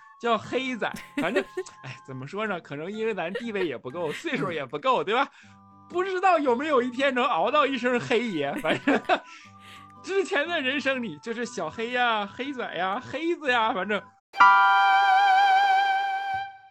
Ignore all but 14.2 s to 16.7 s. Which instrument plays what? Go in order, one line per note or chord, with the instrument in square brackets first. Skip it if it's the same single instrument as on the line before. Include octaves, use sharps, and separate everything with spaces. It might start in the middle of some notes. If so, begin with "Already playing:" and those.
[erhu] G5 [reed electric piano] B5 D6 F6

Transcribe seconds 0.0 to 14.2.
叫黑仔，反正，哎，怎么说呢？可能因为咱地位也不够，岁数也不够，对吧？不知道有没有一天能熬到一声黑爷。反正之前的人生里，就是小黑呀、黑仔呀、黑子呀，反正